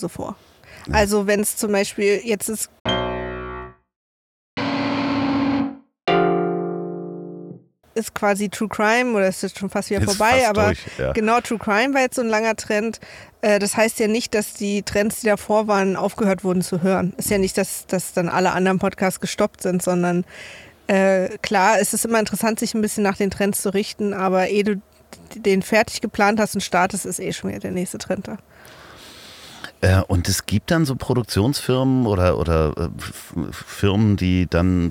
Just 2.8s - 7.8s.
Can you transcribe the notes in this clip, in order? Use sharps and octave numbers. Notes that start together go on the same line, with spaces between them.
B1 C5 G7
A#3 C#4 D4 B4
D3 F3 G4 F5 F#5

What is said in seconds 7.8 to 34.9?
ist quasi True Crime oder ist jetzt schon fast wieder ist vorbei, fast aber durch, ja. genau True Crime war jetzt so ein langer Trend. Äh, das heißt ja nicht, dass die Trends, die davor waren, aufgehört wurden zu hören. Ist ja nicht, dass, dass dann alle anderen Podcasts gestoppt sind, sondern äh, klar, es ist immer interessant, sich ein bisschen nach den Trends zu richten, aber ehe du den fertig geplant hast und startest, ist eh schon wieder der nächste Trend da. Äh, und es gibt dann so Produktionsfirmen oder, oder äh, Firmen, die dann